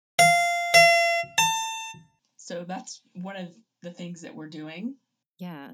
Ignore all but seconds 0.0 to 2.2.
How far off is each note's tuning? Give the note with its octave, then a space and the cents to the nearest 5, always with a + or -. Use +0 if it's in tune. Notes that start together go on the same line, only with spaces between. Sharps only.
F5 -15
F5 -45
A5 +30